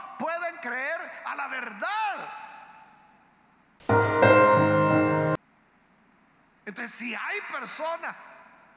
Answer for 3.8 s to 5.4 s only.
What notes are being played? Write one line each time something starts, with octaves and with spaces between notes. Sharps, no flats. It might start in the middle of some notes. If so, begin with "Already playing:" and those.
G#2 A#4
G#2 C5
D#3
D#3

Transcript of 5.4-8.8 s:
Entonces, si hay personas